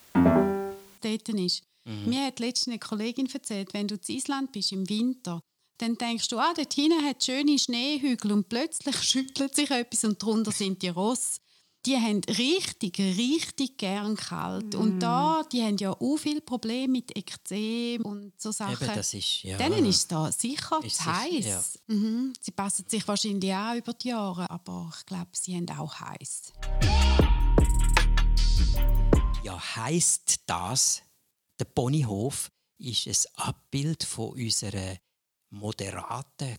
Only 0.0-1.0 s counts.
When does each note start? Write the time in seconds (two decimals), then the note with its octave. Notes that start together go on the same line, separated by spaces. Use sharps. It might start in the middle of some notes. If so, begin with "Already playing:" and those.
0.15 F2
0.25 E2
0.36 G3